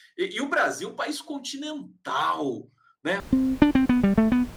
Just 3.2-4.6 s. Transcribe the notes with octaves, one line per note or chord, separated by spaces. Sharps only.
C4
D4
C4
B3
G3
A3
B3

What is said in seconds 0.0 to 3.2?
E, e, o Brasil, um país continental, né?